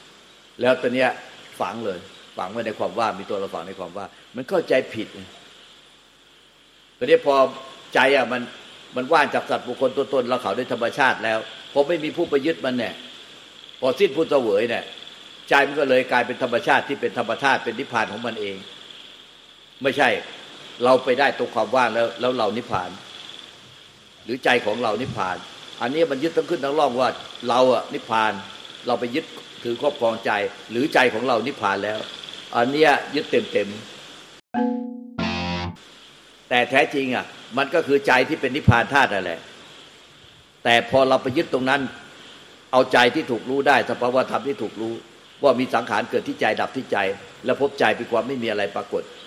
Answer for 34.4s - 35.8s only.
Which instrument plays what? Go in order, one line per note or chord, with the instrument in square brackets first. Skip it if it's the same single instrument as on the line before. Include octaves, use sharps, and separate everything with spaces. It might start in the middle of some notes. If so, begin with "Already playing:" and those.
[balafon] A#3 C4 B4
[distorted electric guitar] F2 A5 [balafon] A3